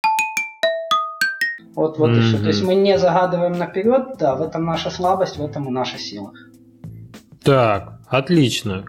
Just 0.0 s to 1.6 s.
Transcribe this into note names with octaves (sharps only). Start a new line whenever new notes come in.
A5
D#7
D7
E5
D#6
G6
A#6